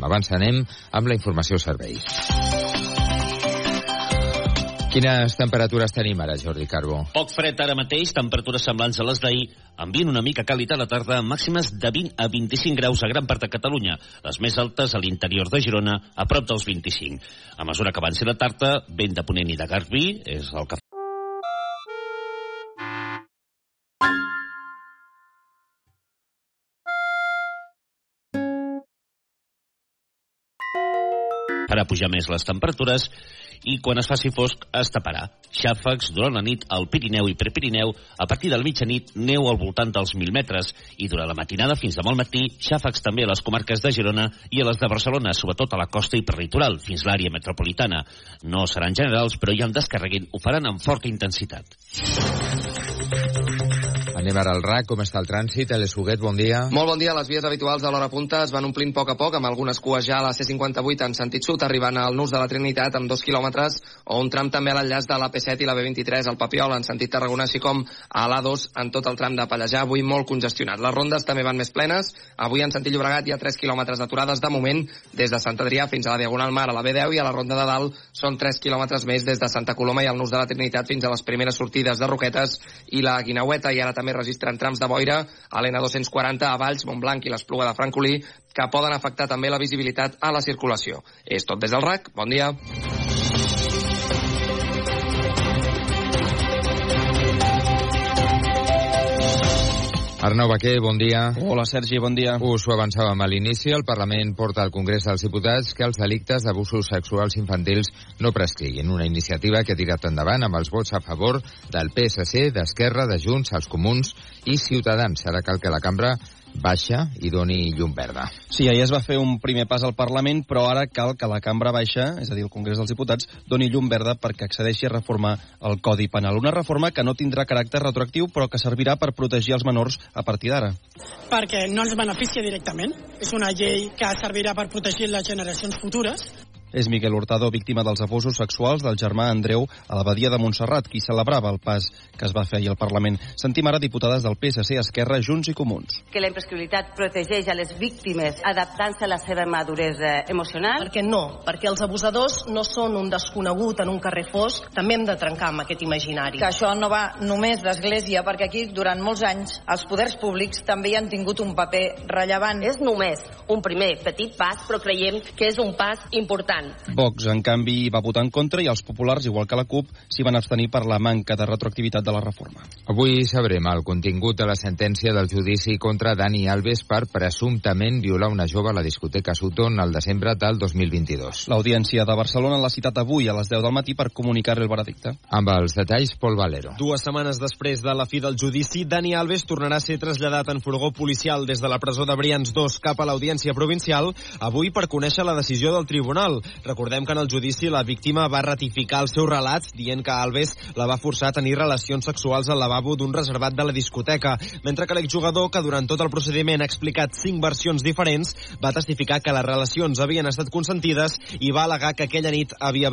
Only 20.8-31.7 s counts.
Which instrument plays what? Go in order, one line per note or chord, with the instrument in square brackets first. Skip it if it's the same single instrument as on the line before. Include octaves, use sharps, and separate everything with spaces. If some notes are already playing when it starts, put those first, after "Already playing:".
[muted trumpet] G4
[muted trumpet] F5 [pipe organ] D6 E6
[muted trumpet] A4 [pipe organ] A#4
[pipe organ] A2 D4 F4
[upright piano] C6 F6 G#6 A6
[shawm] F5
[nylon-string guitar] C#4
[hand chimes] C6 A#6 B6
F#4 F5 F#5
A#4 F5
A#4
E6
C#4 F4 F#6 G#6 A6 B6